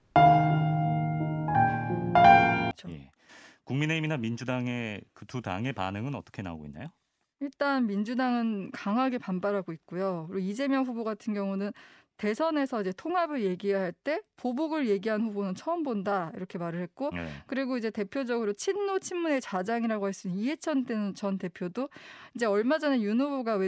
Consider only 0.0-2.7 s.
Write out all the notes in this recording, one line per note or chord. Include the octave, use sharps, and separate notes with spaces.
D#3 F5
D#3
A#3
D#4
G#5
A#2 G5
F3
F5
A#3 G5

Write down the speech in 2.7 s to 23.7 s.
그쵸. 예. 국민의힘이나 민주당의 그두 당의 반응은 어떻게 나오고 있나요? 일단 민주당은 강하게 반발하고 있고요. 그리고 이재명 후보 같은 경우는 대선에서 이제 통합을 얘기할 때 보복을 얘기한 후보는 처음 본다 이렇게 말을 했고 네. 그리고 이제 대표적으로 친노 친문의 자장이라고 할수 있는 이해찬 전 대표도 이제 얼마 전에 윤 후보가 왜